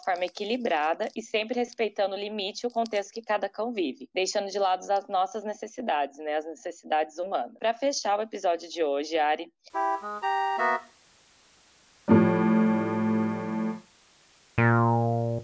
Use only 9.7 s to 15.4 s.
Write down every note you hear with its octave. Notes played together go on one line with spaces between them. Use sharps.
E4 G4
G#3
G4 A#5
A#3 B3 F#4 E5
A2 F3 G3
A#2